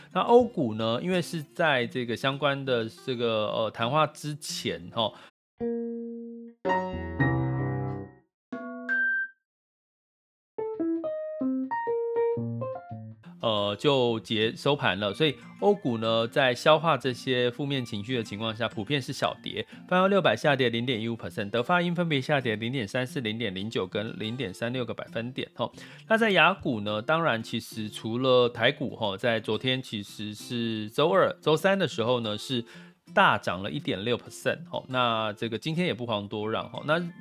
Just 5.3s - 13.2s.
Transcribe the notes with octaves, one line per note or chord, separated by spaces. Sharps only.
A#3
F#3 A#5
E2
C2 E3 A#6
G2
B3
G6
A4
E4
D#5
C4
A#5
A#4
A#4
A#2
C5
F5
A2